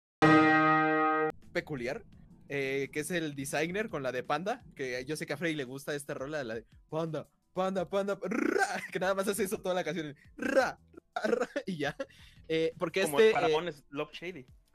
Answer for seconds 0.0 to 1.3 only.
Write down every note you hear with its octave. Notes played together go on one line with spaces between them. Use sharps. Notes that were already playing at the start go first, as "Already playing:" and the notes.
D#3